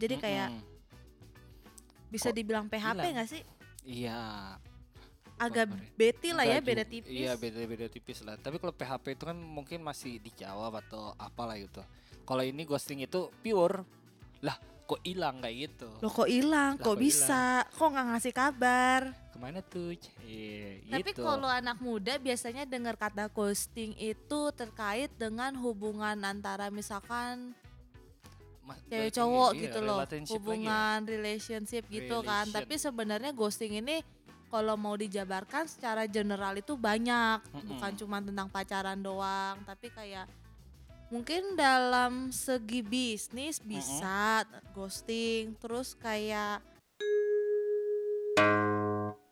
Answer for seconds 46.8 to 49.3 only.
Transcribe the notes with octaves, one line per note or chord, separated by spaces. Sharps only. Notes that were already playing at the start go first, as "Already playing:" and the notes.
G#4
G#2